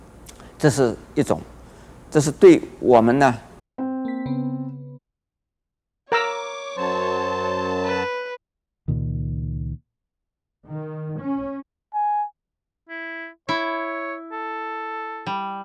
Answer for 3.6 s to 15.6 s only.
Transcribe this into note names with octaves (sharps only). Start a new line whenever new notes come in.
C4
A#3 B6
C#3 B3
A#4 C#5 A#5 D6 E6
F#2 F#3 C5 A5
B4
C#2 A#2 D#3
D#3
C#4
G#5
E4
E4 C#5
A4
G3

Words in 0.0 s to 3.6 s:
这是一种，这是对我们呢